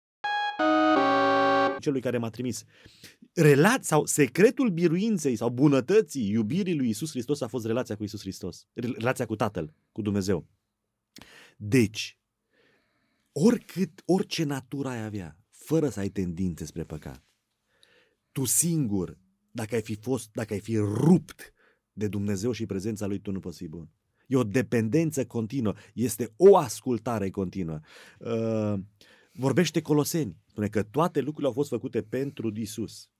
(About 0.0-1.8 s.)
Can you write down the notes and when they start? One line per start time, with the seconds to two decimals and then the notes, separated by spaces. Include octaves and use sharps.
0.24 G#5
0.59 D#4 F#5
0.96 C#4 G4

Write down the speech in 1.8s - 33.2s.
celui care m-a trimis. Relat sau secretul biruinței sau bunătății, iubirii lui Isus Hristos a fost relația cu Isus Hristos. Relația cu Tatăl, cu Dumnezeu. Deci, oricât, orice natură ai avea, fără să ai tendințe spre păcat, tu singur, dacă ai fi fost, dacă ai fi rupt de Dumnezeu și prezența Lui, tu nu poți fi bun. E o dependență continuă, este o ascultare continuă. Uh, vorbește Coloseni, spune că toate lucrurile au fost făcute pentru Isus,